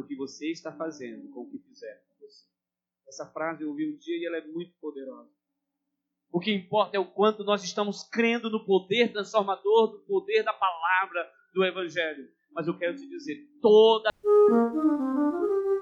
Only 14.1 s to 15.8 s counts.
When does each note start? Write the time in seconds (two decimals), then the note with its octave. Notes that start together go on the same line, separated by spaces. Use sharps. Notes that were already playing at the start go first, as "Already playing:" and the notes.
14.24 G#4
14.50 A#3
14.73 D#4
14.86 D4
14.98 C4
15.15 D4
15.32 F4
15.41 G#4
15.48 G4
15.64 G4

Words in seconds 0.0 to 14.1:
o que você está fazendo com o que fizeram com você. Essa frase eu ouvi um dia e ela é muito poderosa. O que importa é o quanto nós estamos crendo no poder transformador, do poder da palavra do Evangelho. Mas eu quero te dizer: toda